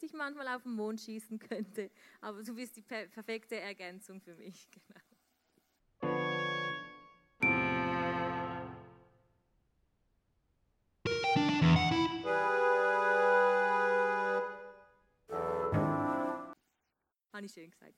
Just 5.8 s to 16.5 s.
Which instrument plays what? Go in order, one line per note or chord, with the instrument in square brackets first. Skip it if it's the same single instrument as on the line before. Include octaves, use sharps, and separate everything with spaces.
[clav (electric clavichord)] D3 F3 B3 [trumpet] C#5
[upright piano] E2 A2 C3 [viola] F3 [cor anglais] A4 [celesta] D7
[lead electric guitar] A#4
G5
D4
D4
E2
F#5
E4
[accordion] G3 G#4 B4
[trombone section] B1 E2 [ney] A4
[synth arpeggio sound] G#2 D#3 G#3 [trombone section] F3 C4 E4 [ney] D4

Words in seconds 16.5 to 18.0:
Habe ich schön gesagt.